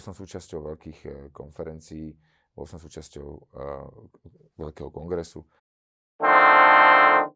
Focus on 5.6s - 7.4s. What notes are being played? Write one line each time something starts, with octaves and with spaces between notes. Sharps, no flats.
D3 D#3 F3 A3 C4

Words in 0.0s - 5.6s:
som súčasťou veľkých uh, konferencií, bol som súčasťou uh, veľkého kongresu,